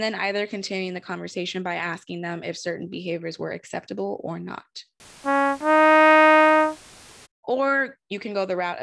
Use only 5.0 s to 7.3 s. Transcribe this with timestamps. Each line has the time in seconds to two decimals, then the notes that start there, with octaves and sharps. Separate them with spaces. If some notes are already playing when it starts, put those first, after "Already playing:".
5.26 C#4
5.63 D#4